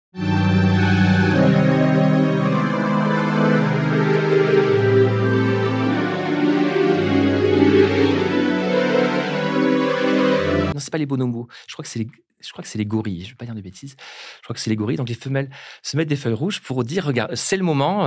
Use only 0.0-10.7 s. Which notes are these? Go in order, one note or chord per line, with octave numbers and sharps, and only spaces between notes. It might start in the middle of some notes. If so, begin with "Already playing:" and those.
G2 D#3 F#3 G5 A5
F#5 G#5
C3 D#3 G3 C4 C#5 D#5
D#3 G#3 B3 E4 C5 D5
A4 B4
C3 D#3 G#3 G#4 A#4
G4 A4
G4
A2 E3 G3 C4
G4 A4
D#3 F#3 A#3 D4 F4 F#4
G4
G2 D#3 G#3 C#4 F#4 G#4
F#4 G#4
G4 A4
G#4 A#4
D3 F#3 B3 E4 A4 B4
A#4 C5
D#3 G3 C4 B4 C#5
B4 C#5
C5 D5
C#5 D#5
F2 D3 G3 D5 E5